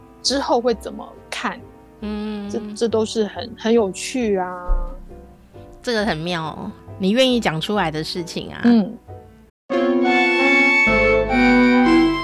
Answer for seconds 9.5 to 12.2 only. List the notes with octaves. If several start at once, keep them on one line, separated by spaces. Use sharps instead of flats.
B3 C4 F4 C#5
F#5 A5 C#6
C#4
G#1 A3 A4 C5 E5
B3 F#4 G5 D7
G1 E4 C6 E7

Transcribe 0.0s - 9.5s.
之后会怎么看，嗯，这这都是很很有趣啊。这个很妙哦，你愿意讲出来的事情啊，嗯，